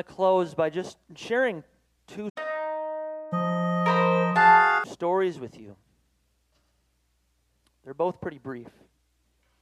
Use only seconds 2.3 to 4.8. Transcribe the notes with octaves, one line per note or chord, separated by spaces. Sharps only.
D#4
F3 D#5
A#4 C5 B5
F#4 G#4 F5 A5